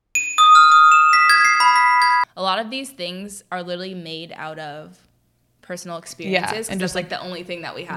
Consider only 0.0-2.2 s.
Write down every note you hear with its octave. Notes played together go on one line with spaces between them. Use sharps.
D#7
D#6
F6
D#6
E7
B6
G#6
C7
B5
B6
G#6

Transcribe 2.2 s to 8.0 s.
A lot of these things are literally made out of personal experiences. 'cause and just, like the only thing that we have.